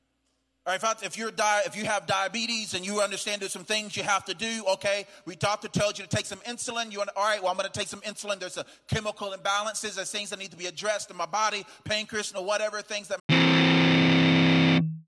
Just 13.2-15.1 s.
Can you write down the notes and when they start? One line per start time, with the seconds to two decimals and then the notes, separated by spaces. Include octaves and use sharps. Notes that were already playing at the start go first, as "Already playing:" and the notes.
13.30 E3 C4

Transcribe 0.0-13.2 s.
Right, if, if, you're di- if you have diabetes and you understand there's some things you have to do, okay, we doctor tells you to take some insulin. You want, all right? Well, I'm going to take some insulin. There's a chemical imbalances. There's things that need to be addressed in my body, pancreas, or whatever things that